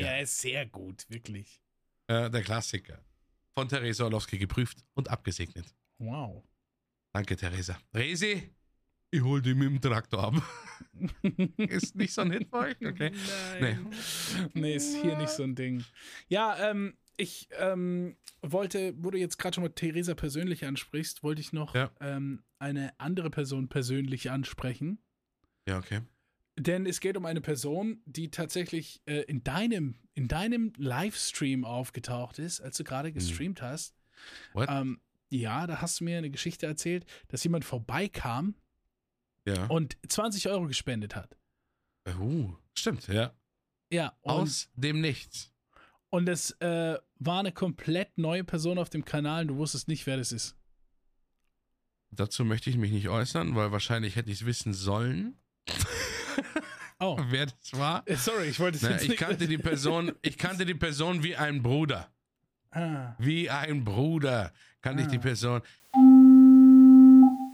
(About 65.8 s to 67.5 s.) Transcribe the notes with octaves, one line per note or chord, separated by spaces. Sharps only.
C4